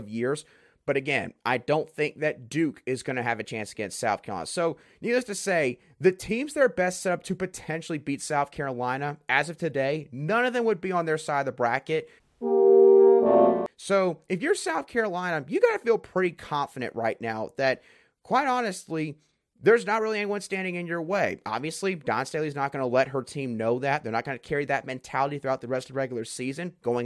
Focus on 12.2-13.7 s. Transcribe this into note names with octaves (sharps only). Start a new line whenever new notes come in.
A#3 G4
F#2 C3 A3 F4 D5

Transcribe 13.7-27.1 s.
So, if you're South Carolina, you got to feel pretty confident right now that, quite honestly, there's not really anyone standing in your way. Obviously, Dawn Staley's not going to let her team know that. They're not going to carry that mentality throughout the rest of the regular season, going